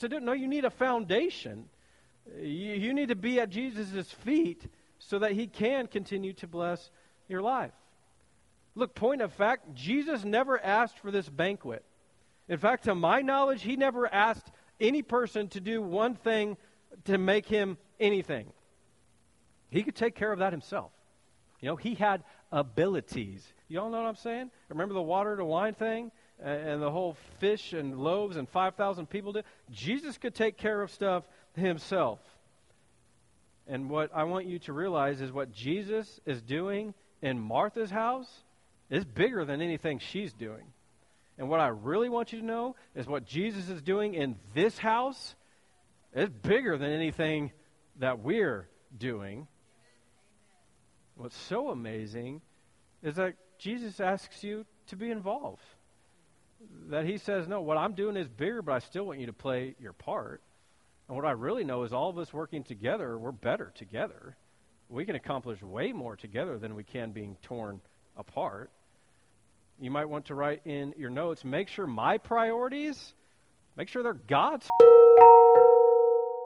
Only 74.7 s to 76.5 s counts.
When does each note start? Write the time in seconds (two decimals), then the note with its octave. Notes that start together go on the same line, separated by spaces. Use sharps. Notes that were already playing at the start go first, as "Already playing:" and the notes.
Already playing: F#5 A#5
74.80 A#4 B4
75.17 F#5 A#5
75.55 B4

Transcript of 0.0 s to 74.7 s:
to do. No, you need a foundation. You, need to be at Jesus' feet so that he can continue to bless your life. Look, point of fact, Jesus never asked for this banquet. In fact, to my knowledge, he never asked any person to do one thing to make him anything. He could take care of that himself. You know, he had abilities. You all know what I'm saying? Remember the water to wine thing? Uh, and the whole fish and loaves and 5,000 people did. Jesus could take care of stuff himself. And what I want you to realize is what Jesus is doing in Martha's house is bigger than anything she's doing. And what I really want you to know is what Jesus is doing in this house is bigger than anything that we're doing. What's so amazing is that Jesus asks you to be involved that he says, no, what I'm doing is bigger, but I still want you to play your part. And what I really know is all of us working together, we're better together. We can accomplish way more together than we can being torn apart. You might want to write in your notes make sure my priorities, make sure they're God's